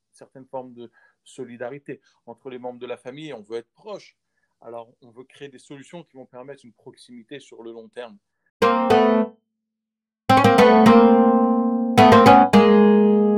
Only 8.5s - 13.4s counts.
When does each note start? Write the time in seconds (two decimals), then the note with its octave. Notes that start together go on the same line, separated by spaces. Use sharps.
8.62 A#3 C4
8.90 A3 B3
10.29 C4
10.37 C#4
10.44 A#3 C4
10.58 A3 B3
10.86 A#3 C4
11.98 A3 B3
12.12 A#3 C4
12.26 B3 C#4
12.53 G#3 A#3